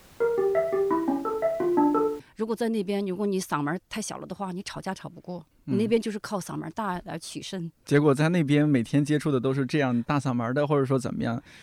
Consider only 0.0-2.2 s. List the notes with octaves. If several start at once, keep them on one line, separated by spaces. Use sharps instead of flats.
A#4
G4
E5
G4
E4
C#4
A4
E5
F4
D4
A4